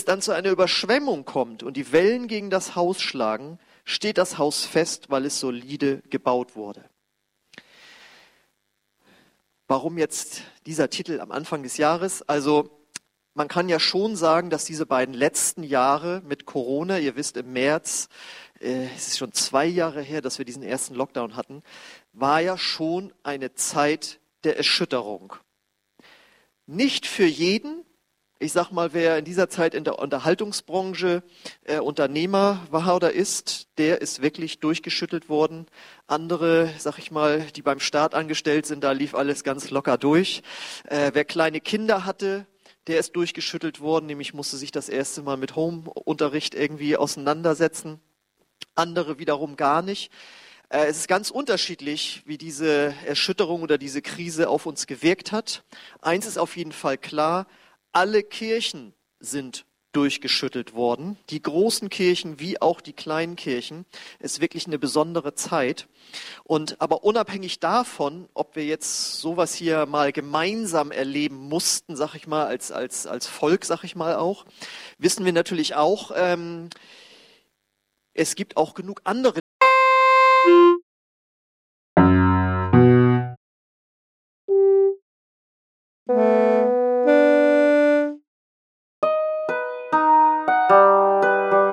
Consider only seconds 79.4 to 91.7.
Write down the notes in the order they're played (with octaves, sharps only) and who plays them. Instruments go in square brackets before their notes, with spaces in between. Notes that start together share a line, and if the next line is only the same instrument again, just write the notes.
[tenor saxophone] C5
[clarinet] F4
[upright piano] F#2
B2
[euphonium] G4
[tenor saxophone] A3 [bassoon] B3
[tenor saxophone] D4
[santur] D#5
B4
D#4
F#5
G3
B4
G3